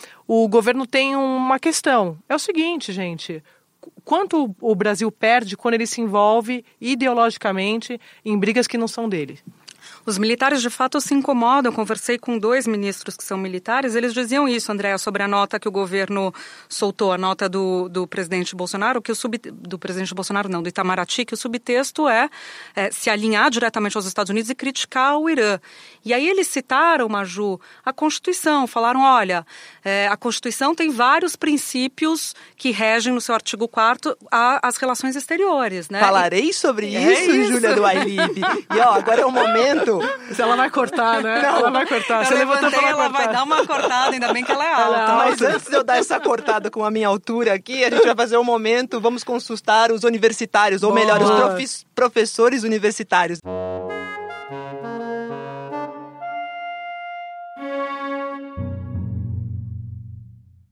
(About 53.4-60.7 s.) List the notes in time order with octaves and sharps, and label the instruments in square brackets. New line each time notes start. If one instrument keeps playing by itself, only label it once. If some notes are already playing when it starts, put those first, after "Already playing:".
[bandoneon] F#2
G#4
F5
C#3
A#3
A#3
C#3
D4
[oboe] F5
[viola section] C#4
[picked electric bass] F#2 B2
F1 F#2 A#2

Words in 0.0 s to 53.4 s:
o governo tem uma questão. É o seguinte, gente quanto o Brasil perde quando ele se envolve ideologicamente em brigas que não são dele. Os militares de fato se incomodam. Conversei com dois ministros que são militares, eles diziam isso, Andréa, sobre a nota que o governo soltou, a nota do, do presidente Bolsonaro, que o sub, do presidente Bolsonaro não, do Itamaraty, que o subtexto é, é se alinhar diretamente aos Estados Unidos e criticar o Irã. E aí eles citaram, Maju, a Constituição, falaram, olha, é, a Constituição tem vários princípios que regem no seu artigo 4 as relações exteriores, né? Falarei sobre é isso, isso. Júlia do Ailib. e ó, agora é o momento se ela vai cortar, né? Não, ela vai cortar. Você levantou pra ela cortar. vai dar uma cortada, ainda bem que ela é alta. Ela é alta. Mas antes de eu dar essa cortada com a minha altura aqui, a gente vai fazer um momento, vamos consultar os universitários, ou melhor, os professores universitários.